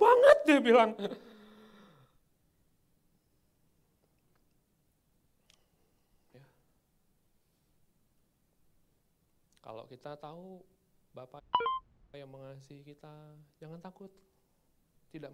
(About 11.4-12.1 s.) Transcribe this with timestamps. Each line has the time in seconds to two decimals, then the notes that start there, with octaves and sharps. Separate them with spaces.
11.55 B5
11.60 A#4
11.66 C6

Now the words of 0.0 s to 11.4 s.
banget dia bilang. Kalau kita tahu Bapak